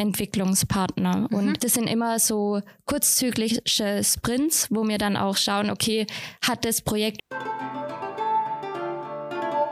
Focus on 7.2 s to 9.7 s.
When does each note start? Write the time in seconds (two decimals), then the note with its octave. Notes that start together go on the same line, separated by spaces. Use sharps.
7.31 C3 F3 A3 C5
7.40 B4
7.45 A4
7.59 C3 F3 A3 C4
7.74 D4
7.88 A2 E3 A3 E4
8.02 G4
8.17 A2 E3 A3 A4
8.45 D3 F3 A3
8.63 G4
8.74 D3 F3 A3 F4
9.03 D3 A3
9.31 D3 A3 F4
9.42 E4
9.51 D4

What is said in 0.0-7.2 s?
Entwicklungspartner. Mhm. Und das sind immer so kurzzyklische Sprints, wo wir dann auch schauen, okay, hat das Projekt